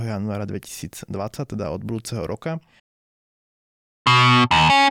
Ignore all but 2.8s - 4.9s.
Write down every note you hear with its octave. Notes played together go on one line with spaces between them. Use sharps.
B2
D#2
C#4